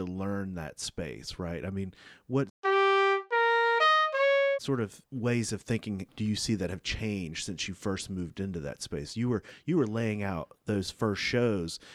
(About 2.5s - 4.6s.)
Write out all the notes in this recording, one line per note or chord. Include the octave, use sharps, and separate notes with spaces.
G4
A#4
D#5
C#5